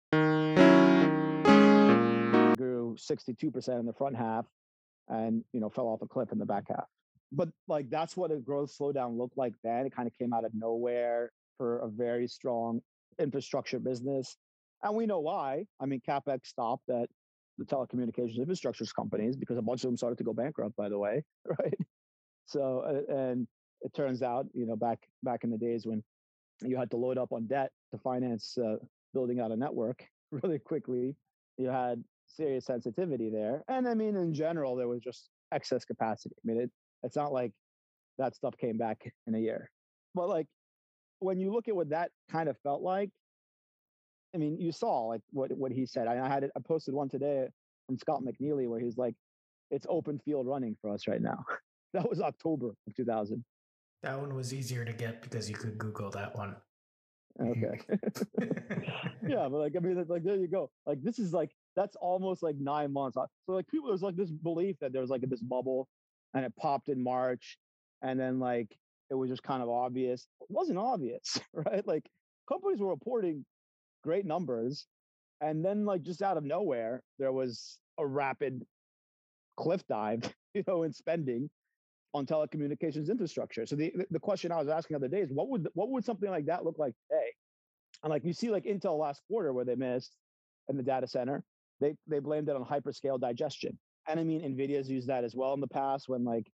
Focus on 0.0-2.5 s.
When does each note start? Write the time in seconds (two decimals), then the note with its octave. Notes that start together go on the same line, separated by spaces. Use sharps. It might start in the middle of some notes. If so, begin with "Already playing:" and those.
0.13 D#3
0.56 F#3 C#4 E4
1.01 D#3
1.45 G#3 C#4 G#4
1.89 A#2
2.33 A#3 D#4 F#4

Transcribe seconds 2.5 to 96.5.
grew 62% in the front half and you know fell off a cliff in the back half. But like that's what a growth slowdown looked like then. It kind of came out of nowhere for a very strong infrastructure business. And we know why. I mean, CapEx stopped at the telecommunications infrastructure companies because a bunch of them started to go bankrupt, by the way, right? So, and it turns out, you know, back back in the days when you had to load up on debt to finance uh, building out a network really quickly, you had serious sensitivity there. And I mean, in general, there was just excess capacity. I mean, it, it's not like that stuff came back in a year. But like when you look at what that kind of felt like, I mean, you saw like what what he said. I, I had it, I posted one today from Scott McNealy where he's like, "It's open field running for us right now." that was October of 2000. That one was easier to get because you could Google that one. Okay. yeah, but like I mean, like there you go. Like this is like that's almost like nine months. Uh, so like people, there's like this belief that there was like this bubble, and it popped in March, and then like it was just kind of obvious. It wasn't obvious, right? Like companies were reporting great numbers, and then like just out of nowhere, there was a rapid cliff dive, you know, in spending on telecommunications infrastructure. So the the question I was asking the other day is what would what would something like that look like today? And like you see like Intel last quarter where they missed in the data center, they they blamed it on hyperscale digestion. And I mean Nvidia's used that as well in the past when like